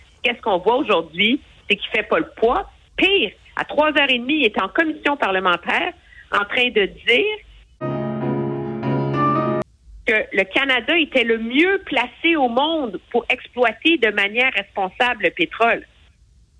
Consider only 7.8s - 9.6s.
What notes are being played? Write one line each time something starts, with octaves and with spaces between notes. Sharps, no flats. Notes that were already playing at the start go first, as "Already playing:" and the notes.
Already playing: C#3 F3 G#3 B3 D#4
D2
C#3 F3 G#3 B3
D2
C#3 F3 G#3 B3
D2 D4
D#4
C#3 F3 G#3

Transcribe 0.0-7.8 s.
Qu'est-ce qu'on voit aujourd'hui? C'est qu'il fait pas le poids. Pire, à trois heures et demie, il est en commission parlementaire en train de dire